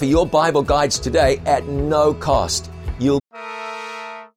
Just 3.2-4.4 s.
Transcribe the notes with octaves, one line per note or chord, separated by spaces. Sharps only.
A3 A4 A#4 E5 D#6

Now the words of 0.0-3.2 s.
for your Bible guides today at no cost. You'll